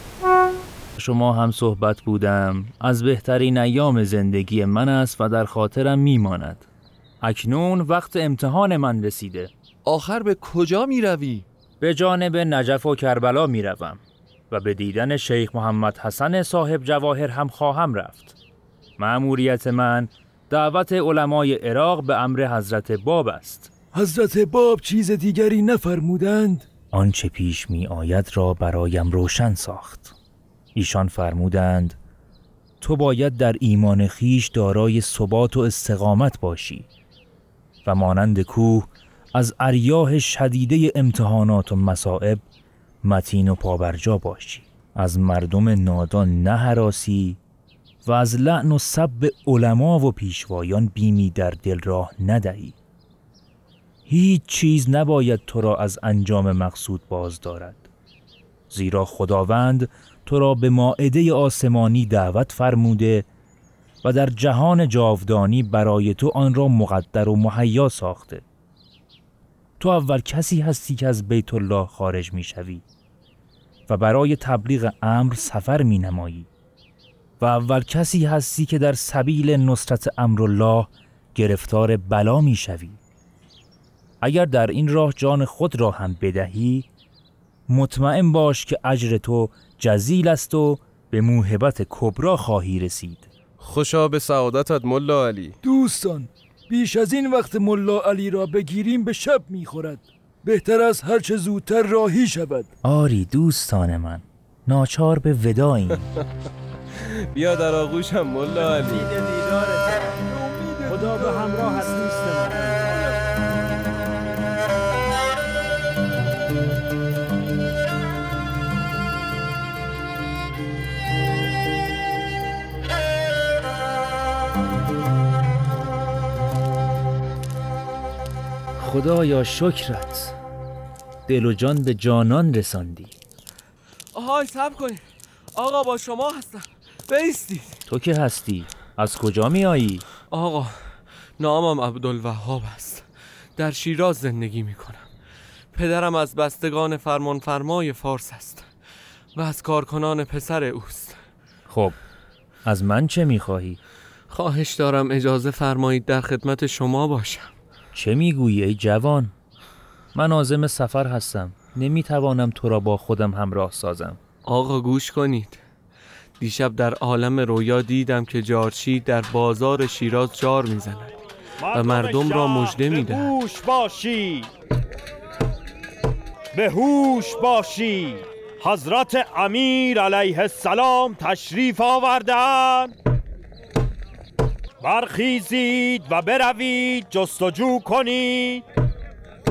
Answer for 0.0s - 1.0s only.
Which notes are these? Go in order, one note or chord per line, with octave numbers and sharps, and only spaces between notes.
F#4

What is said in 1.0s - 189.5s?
شما هم صحبت بودم از بهترین ایام زندگی من است و در خاطرم میماند اکنون وقت امتحان من رسیده آخر به کجا می روی؟ به جانب نجف و کربلا می روم و به دیدن شیخ محمد حسن صاحب جواهر هم خواهم رفت. مأموریت من دعوت علمای عراق به امر حضرت باب است. حضرت باب چیز دیگری نفرمودند؟ آنچه پیش می آید را برایم روشن ساخت. ایشان فرمودند تو باید در ایمان خیش دارای ثبات و استقامت باشی و مانند کوه از اریاه شدیده امتحانات و مصائب متین و پابرجا باشی. از مردم نادان نه حراسی و از لعن و سب علما و پیشوایان بیمی در دل راه ندهی. هیچ چیز نباید تو را از انجام مقصود باز دارد. زیرا خداوند تو را به ماعده آسمانی دعوت فرموده و در جهان جاودانی برای تو آن را مقدر و مهیا ساخته. تو اول کسی هستی که از بیت الله خارج می شوی و برای تبلیغ امر سفر می نمایی و اول کسی هستی که در سبیل نصرت امر الله گرفتار بلا می شوی اگر در این راه جان خود را هم بدهی مطمئن باش که اجر تو جزیل است و به موهبت کبرا خواهی رسید. خوشا به سعادتت ملا علی. دوستان بیش از این وقت ملا علی را بگیریم به شب می‌خورد. بهتر از هرچه زودتر راهی شود. آری دوستان من ناچار به وداییم بیا در آغوشم ملا علی. خدا به همراه خدایا شکرت. دل و جان به جانان رساندی. آهای سب کنید آقا با شما هستم. بیستید تو که هستی؟ از کجا می آیی؟ آقا نامم عبدالوهاب است. در شیراز زندگی می کنم پدرم از بستگان فرمان فرمای فارس است و از کارکنان پسر اوست. خب از من چه می خواهی؟ خواهش دارم اجازه فرمایید در خدمت شما باشم. چه می‌گویی ای جوان؟ من آزم سفر هستم. نمی‌توانم تو را با خودم همراه سازم. آقا گوش کنید. دیشب در عالم رویا دیدم که جارچی در بازار شیراز جار می‌زند و مردم را مژده می‌دهد هوش باشی. به هوش باشی. حضرت امیر علیه السلام تشریف آوردن. برخیزید و بروید جستجو کنید